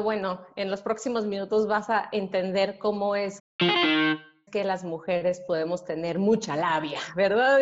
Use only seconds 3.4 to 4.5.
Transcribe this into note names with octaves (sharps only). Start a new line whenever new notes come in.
F3
G#4
F4
D#3